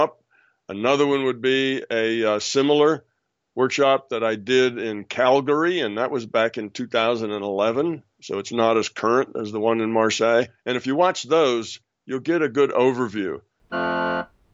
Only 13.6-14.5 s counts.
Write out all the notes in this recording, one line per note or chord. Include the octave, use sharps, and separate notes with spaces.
F2 F3 A3 F6 F#6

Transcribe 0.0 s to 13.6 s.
up. Another one would be a uh, similar workshop that I did in Calgary, and that was back in 2011. So it's not as current as the one in Marseille. And if you watch those, you'll get a good overview.